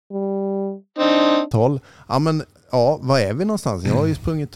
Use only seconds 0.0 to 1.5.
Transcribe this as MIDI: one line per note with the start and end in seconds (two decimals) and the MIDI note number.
0.12 0.75 55
0.98 1.39 60
0.98 1.44 62
0.98 1.39 63